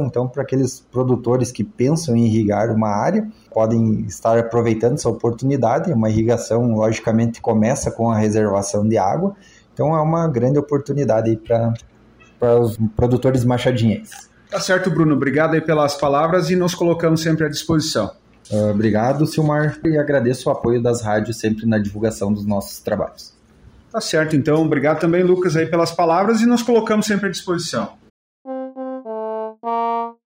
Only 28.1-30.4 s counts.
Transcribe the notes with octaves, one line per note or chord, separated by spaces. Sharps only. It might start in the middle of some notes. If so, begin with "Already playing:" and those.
C4
C4
A3
A#3